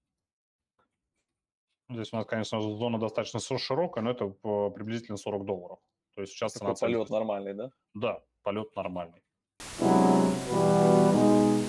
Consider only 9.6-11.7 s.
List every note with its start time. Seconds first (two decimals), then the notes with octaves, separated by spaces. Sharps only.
9.79 C3 F#3 G#3 B3 D4 E4
10.49 B2 E3 G3 B3 F#4 B4
11.12 B2 G#3 D#4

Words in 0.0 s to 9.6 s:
Здесь у нас, конечно, зона достаточно широкая, но это приблизительно 40 долларов. То есть сейчас Такой цена... полет нормальный, да? Да, полет нормальный.